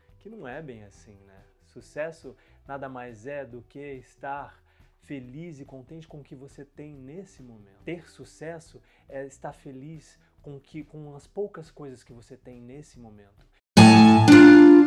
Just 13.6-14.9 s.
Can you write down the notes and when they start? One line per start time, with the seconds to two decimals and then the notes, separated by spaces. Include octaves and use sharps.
13.77 A2 G#5 A5
14.28 D4 F4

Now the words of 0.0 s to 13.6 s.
que não é bem assim, né? Sucesso nada mais é do que estar feliz e contente com o que você tem nesse momento. Ter sucesso é estar feliz com, que, com as poucas coisas que você tem nesse momento.